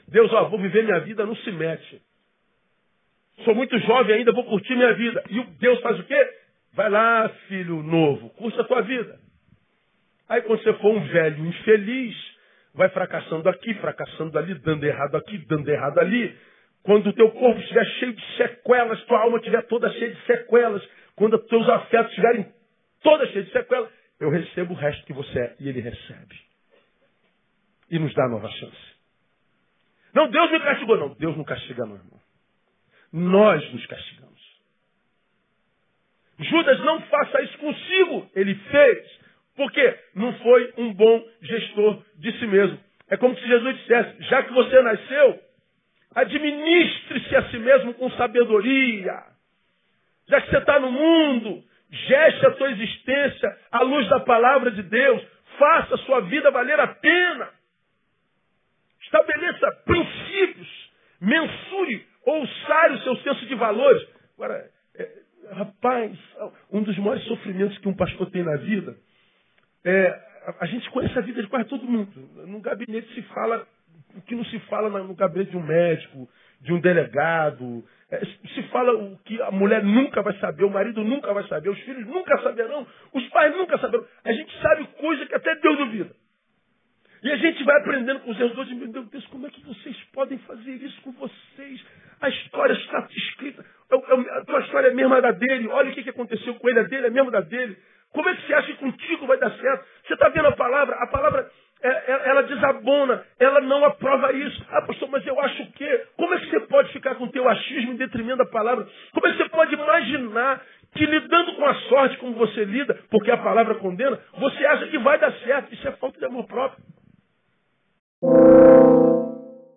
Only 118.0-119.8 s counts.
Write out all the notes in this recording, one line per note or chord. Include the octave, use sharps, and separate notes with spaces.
E3 A#3 C4 E4 C5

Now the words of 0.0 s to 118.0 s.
Deus, ó, vou viver minha vida, não se mete. Sou muito jovem ainda, vou curtir minha vida. E Deus faz o quê? Vai lá, filho novo, curta a tua vida. Aí quando você for um velho infeliz, vai fracassando aqui, fracassando ali, dando errado aqui, dando errado ali. Quando o teu corpo estiver cheio de sequelas, tua alma estiver toda cheia de sequelas, quando os teus afetos estiverem todas cheios de sequelas, eu recebo o resto que você é e ele recebe. E nos dá nova chance. Não, Deus me castigou. Não, Deus não castiga não, irmão. Nós nos castigamos. Judas não faça isso consigo. Ele fez. Porque não foi um bom gestor de si mesmo. É como se Jesus dissesse: já que você nasceu, administre-se a si mesmo com sabedoria. Já que você está no mundo, geste a tua existência à luz da palavra de Deus. Faça a sua vida valer a pena. Estabeleça princípios. Mensure ou sare o seu senso de valores. Agora, é, rapaz, um dos maiores sofrimentos que um pastor tem na vida é, a gente conhece a vida de quase todo mundo. No gabinete se fala o que não se fala no gabinete de um médico, de um delegado. É, se fala o que a mulher nunca vai saber, o marido nunca vai saber, os filhos nunca saberão, os pais nunca saberão. A gente sabe coisa que até Deus duvida. E a gente vai aprendendo com os erros de meu Deus, como é que vocês podem fazer isso com vocês? A história está escrita. A tua história é mesma da dele. Olha o que aconteceu com ele, a dele é a mesma da dele. Como é que você acha que contigo vai dar certo? Você está vendo a palavra? A palavra, é, é, ela desabona, ela não aprova isso. Ah, pastor, mas eu acho o quê? Como é que você pode ficar com o teu achismo em detrimento da palavra? Como é que você pode imaginar que lidando com a sorte como você lida, porque a palavra condena, você acha que vai dar certo? Isso é falta de amor próprio.